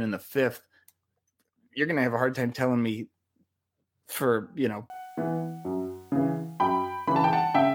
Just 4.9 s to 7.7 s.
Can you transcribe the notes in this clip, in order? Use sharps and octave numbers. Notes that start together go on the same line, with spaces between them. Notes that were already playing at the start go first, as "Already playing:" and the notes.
Already playing: F#5
E3 B3
F#2
C#3 E3
F#2 G5 B5
C#3 E3 B5
A5
G5
F#5 A5
C#3 E5 G5